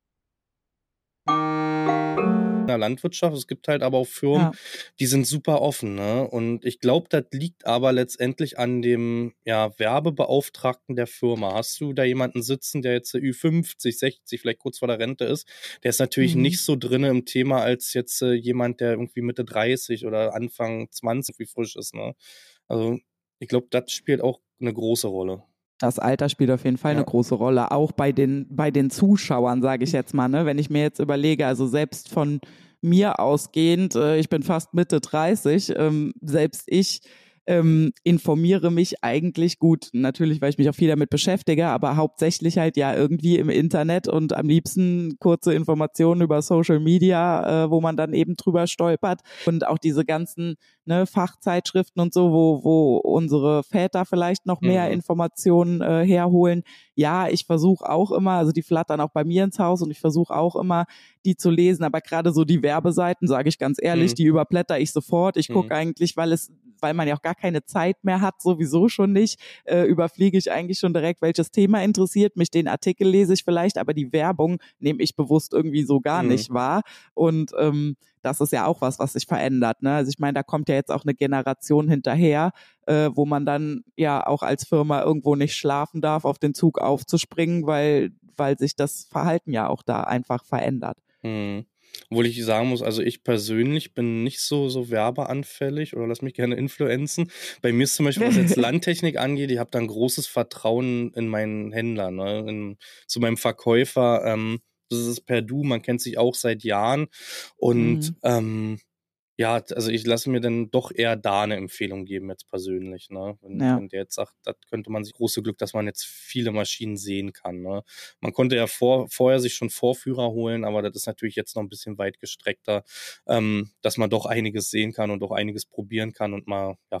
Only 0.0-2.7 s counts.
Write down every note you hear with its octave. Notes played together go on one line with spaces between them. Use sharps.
D#3 G5 D6
G4 F5
F#3 A3 G4 A4 A#4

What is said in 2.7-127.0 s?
der Landwirtschaft. Es gibt halt aber auch Firmen, ja. die sind super offen, ne? Und ich glaube, das liegt aber letztendlich an dem ja, Werbebeauftragten der Firma. Hast du da jemanden sitzen, der jetzt Ü50, 60, vielleicht kurz vor der Rente ist? Der ist natürlich mhm. nicht so drinne im Thema als jetzt äh, jemand, der irgendwie Mitte 30 oder Anfang 20 wie frisch ist, ne? Also ich glaube, das spielt auch eine große Rolle. Das Alter spielt auf jeden Fall ja. eine große Rolle, auch bei den bei den Zuschauern, sage ich jetzt mal. Ne? Wenn ich mir jetzt überlege, also selbst von mir ausgehend, äh, ich bin fast Mitte 30, ähm, selbst ich ähm, informiere mich eigentlich gut. Natürlich, weil ich mich auch viel damit beschäftige, aber hauptsächlich halt ja irgendwie im Internet und am liebsten kurze Informationen über Social Media, äh, wo man dann eben drüber stolpert. Und auch diese ganzen ne, Fachzeitschriften und so, wo, wo unsere Väter vielleicht noch mehr mhm. Informationen äh, herholen. Ja, ich versuche auch immer, also die flattern auch bei mir ins Haus und ich versuche auch immer, die zu lesen, aber gerade so die Werbeseiten, sage ich ganz ehrlich, mhm. die überblätter ich sofort. Ich gucke mhm. eigentlich, weil es weil man ja auch gar keine Zeit mehr hat, sowieso schon nicht, äh, überfliege ich eigentlich schon direkt, welches Thema interessiert mich. Den Artikel lese ich vielleicht, aber die Werbung nehme ich bewusst irgendwie so gar mhm. nicht wahr. Und ähm, das ist ja auch was, was sich verändert. Ne? Also ich meine, da kommt ja jetzt auch eine Generation hinterher, äh, wo man dann ja auch als Firma irgendwo nicht schlafen darf, auf den Zug aufzuspringen, weil, weil sich das Verhalten ja auch da einfach verändert. Mhm. Obwohl ich sagen muss, also ich persönlich bin nicht so, so werbeanfällig oder lass mich gerne influenzen. Bei mir ist zum Beispiel, was jetzt Landtechnik angeht, ich habe dann großes Vertrauen in meinen Händler, ne? in, zu meinem Verkäufer. Ähm, das ist per Du, man kennt sich auch seit Jahren. Und mhm. ähm, ja, also ich lasse mir dann doch eher da eine Empfehlung geben, jetzt persönlich. Ne? Wenn, ja. wenn der jetzt sagt, das könnte man sich große Glück, dass man jetzt viele Maschinen sehen kann. Ne? Man konnte ja vor, vorher sich schon Vorführer holen, aber das ist natürlich jetzt noch ein bisschen weit gestreckter, ähm, dass man doch einiges sehen kann und doch einiges probieren kann und mal ja,